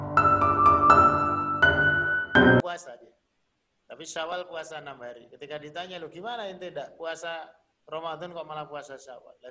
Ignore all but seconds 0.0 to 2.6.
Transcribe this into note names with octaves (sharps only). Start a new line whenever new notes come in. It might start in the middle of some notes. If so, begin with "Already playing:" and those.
Already playing: G1 G2 D3
E6
D6
D6
E6
F#6
B2 F#3 C4 G6